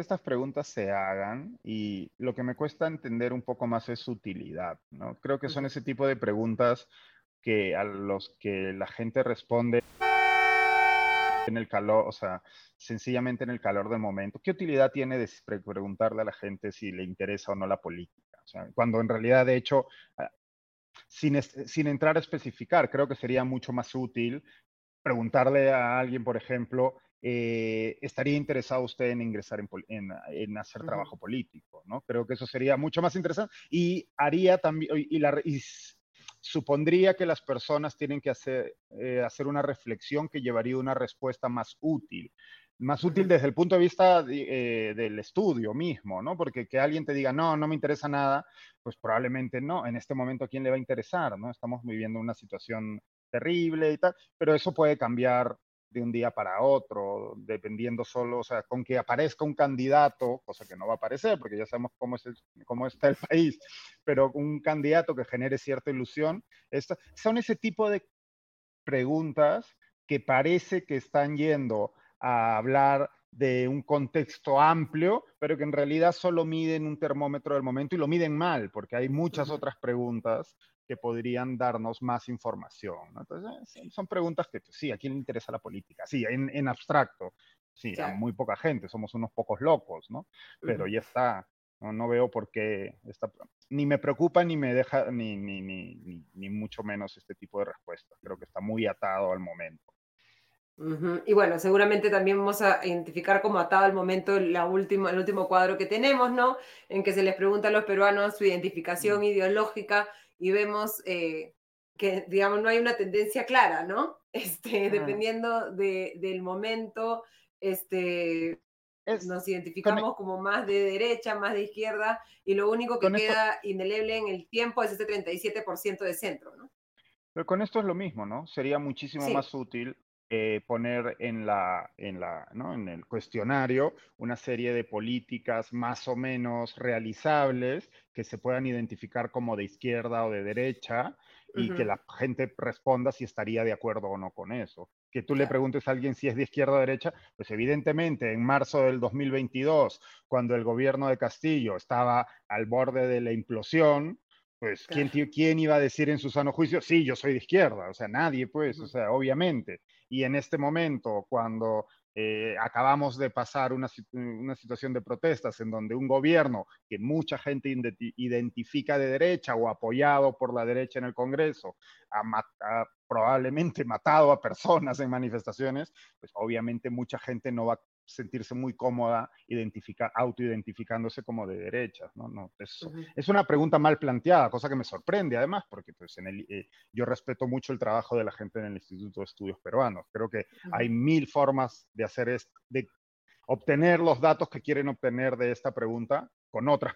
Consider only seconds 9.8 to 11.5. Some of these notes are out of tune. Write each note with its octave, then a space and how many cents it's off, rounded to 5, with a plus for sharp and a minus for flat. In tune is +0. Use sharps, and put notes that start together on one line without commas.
F#4 +0 A4 +0 G5 -30